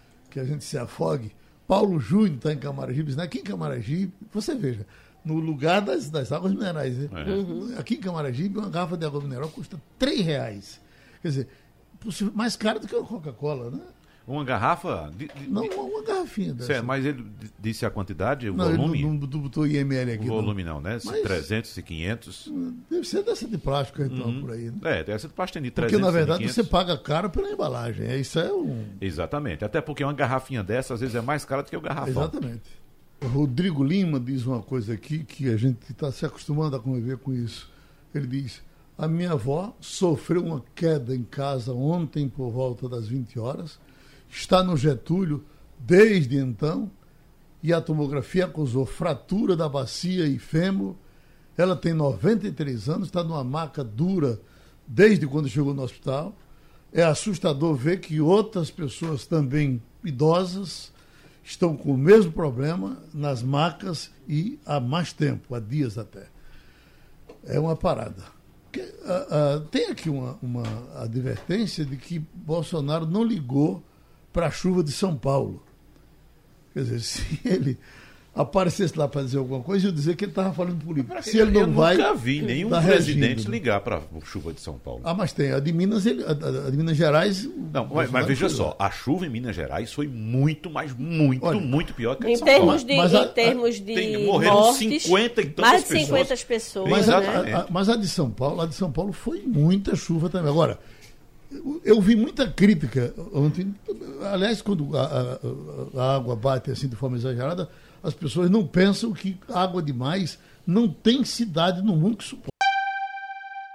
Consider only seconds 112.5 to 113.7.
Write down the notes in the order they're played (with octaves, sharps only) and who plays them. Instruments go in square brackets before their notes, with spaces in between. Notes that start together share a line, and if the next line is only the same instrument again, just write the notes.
[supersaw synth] G5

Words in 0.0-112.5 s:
que a gente se afogue. Paulo Júnior está em Camaragibe, né? aqui em Camaragibe, você veja, no lugar das, das águas minerais. Né? É. Aqui em Camaragibe, uma garrafa de água mineral custa R$ reais. Quer dizer, mais caro do que a Coca-Cola, né? Uma garrafa. De, de- Não, uma, garrafinha dessa. Certo, mas ele disse a quantidade, o não, ele volume? não, não botou IML aqui. o não. volume não, né? Mas- 300 e 500. Deve ser dessa de plástico, então, por aí. Né? É, deve ser de pasta de 300 Porque, na verdade, 500. você paga caro pela embalagem. É, Isso é um. Exatamente. Até porque uma garrafinha dessa, às vezes, é mais cara do que o garrafão. Exatamente. O Rodrigo Lima diz uma coisa aqui que a gente está se acostumando a conviver com isso. Ele diz: A minha avó sofreu uma queda em casa ontem por volta das 20 horas, está no Getúlio desde então, e a tomografia acusou fratura da bacia e fêmur. Ela tem 93 anos, está numa maca dura desde quando chegou no hospital. É assustador ver que outras pessoas também idosas estão com o mesmo problema nas macas e há mais tempo, há dias até. É uma parada. Ah, ah, tem aqui uma, uma advertência de que Bolsonaro não ligou para a chuva de São Paulo. Quer dizer, se ele aparecesse lá para dizer alguma coisa, eu ia dizer que ele estava falando política. Se ele não eu vai. nunca vi nenhum tá presidente reagindo, ligar para a chuva de São Paulo. Ah, mas tem. A de Minas, ele, a, de Minas Gerais. Não, mas, mas veja só, lá. a chuva em Minas Gerais foi muito, mas muito, Olha, muito pior que a de Em São Paulo. termos de, Mas a- em termos de tem- morreram mortes, 50 e tantas mais de pessoas. 50 pessoas, Mas a, né? a- a- mas a de São Paulo, a de São Paulo foi muita chuva também. Agora, eu, vi muita crítica ontem. Aliás, quando a, a- a água bate assim de forma exagerada, as pessoas não pensam que água demais Não tem cidade no mundo que suporte.